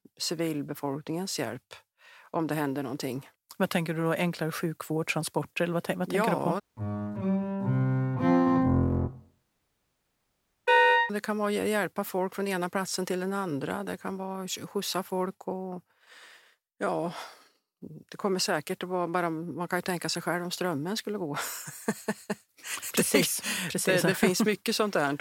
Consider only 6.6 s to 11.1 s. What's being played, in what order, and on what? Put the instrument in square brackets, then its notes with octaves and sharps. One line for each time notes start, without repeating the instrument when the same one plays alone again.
[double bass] G#2
G3
C3
F3 C4
F1
[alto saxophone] B4 [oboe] A#5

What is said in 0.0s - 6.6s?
civilbefolkningens hjälp om det händer någonting. Vad tänker du då? Enklare sjukvård, transporter? Eller vad, vad tänker ja, du på?